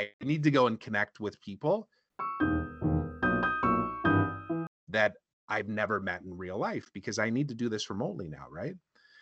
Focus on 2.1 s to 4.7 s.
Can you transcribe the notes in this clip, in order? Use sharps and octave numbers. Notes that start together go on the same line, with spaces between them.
C#6 E6
E1 D#2 D#3 D#6 G6
E1 D#2 D#3
B1 A#2 D#6 G6
D#6 G6
B1 A#2 C#6 E6
G#1 G2 E3 D#6 G6
E3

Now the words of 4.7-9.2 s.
that I've never met in real life because I need to do this remotely now, right?